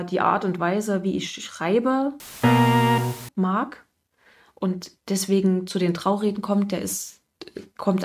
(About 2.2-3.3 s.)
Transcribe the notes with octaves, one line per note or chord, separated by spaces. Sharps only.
B2 A#3